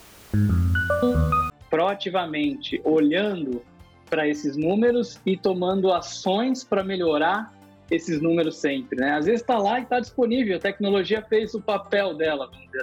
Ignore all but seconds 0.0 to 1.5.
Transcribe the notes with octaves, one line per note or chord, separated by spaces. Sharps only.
G#2
F2
F#6
D5
B3
D#2
D#6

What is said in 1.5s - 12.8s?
proativamente olhando para esses números e tomando ações para melhorar esses números sempre, né? Às vezes está lá e está disponível, a tecnologia fez o papel dela, vamos dizer